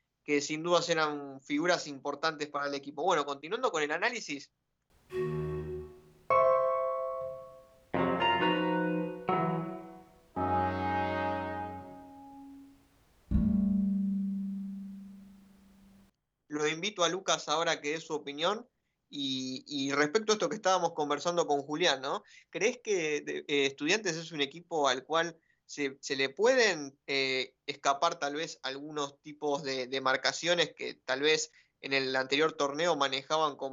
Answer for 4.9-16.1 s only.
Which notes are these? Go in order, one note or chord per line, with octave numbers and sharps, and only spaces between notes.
D#2 F#4
C5 E5 C#6
F2 C3 F#3
F#2 F4 A#5
F3 D#4 F#4 B4 A#5
E3 F#3
F#2 F#3 G#3 C#4 D#4
G3 A3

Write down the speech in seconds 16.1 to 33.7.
lo invito a Lucas ahora que dé su opinión. Y, respecto a esto que estábamos conversando con Julián, ¿no? ¿Crees que eh, Estudiantes es un equipo al cual se, le pueden eh, escapar tal vez algunos tipos de, de, marcaciones que tal vez en el anterior torneo manejaban con